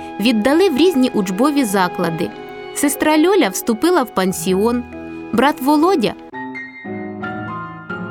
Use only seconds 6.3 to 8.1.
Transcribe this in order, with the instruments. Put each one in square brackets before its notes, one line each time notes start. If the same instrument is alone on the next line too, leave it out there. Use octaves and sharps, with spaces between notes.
[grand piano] C3 A5 A#6
A#6 C7
G#2 F#3 D#4 F#4
E1 A2 D#4 F#5 F6 A6
E3 C6 D#6
F#2 A2 F3 G#4 F6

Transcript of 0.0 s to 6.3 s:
віддали в різні учбові заклади. Сестра Льоля вступила в пансіон, брат Володя